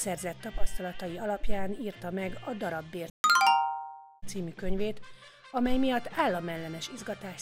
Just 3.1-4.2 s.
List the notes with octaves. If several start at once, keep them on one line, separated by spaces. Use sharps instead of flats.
D#6
F6
C6
G5
A#5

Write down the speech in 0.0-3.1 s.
szerzett tapasztalatai alapján írta meg a Darabbér